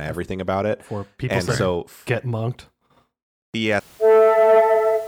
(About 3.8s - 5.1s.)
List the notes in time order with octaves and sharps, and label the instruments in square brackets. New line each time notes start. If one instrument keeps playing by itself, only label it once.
[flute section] A4 E5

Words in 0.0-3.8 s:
of everything about it. for people And to so get monked Yeah,